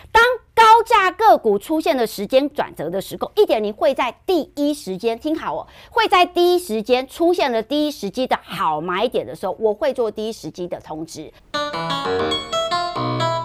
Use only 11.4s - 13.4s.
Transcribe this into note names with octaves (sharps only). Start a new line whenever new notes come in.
D4
E3
C#4
F#2
D#2
C#6
E5
F4
B1
E4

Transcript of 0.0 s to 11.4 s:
当高价个股出现了时间转折的时候，一点零会在第一时间听好哦，会在第一时间出现了第一时机的好买点的时候，我会做第一时机的通知。